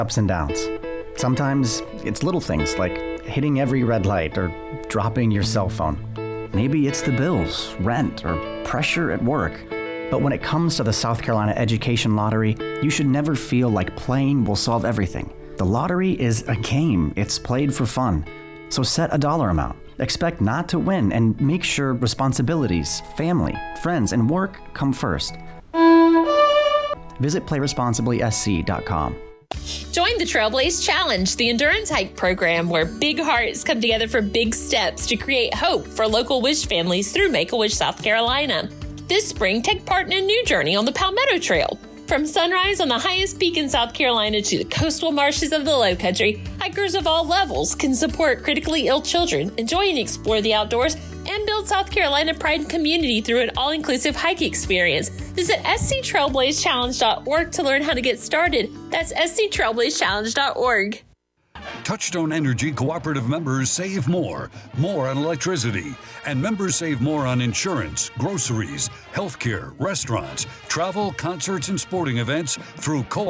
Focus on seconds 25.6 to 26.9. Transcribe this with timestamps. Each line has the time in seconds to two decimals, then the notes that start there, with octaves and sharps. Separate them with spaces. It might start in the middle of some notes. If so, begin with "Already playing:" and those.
25.75 E4
26.27 D5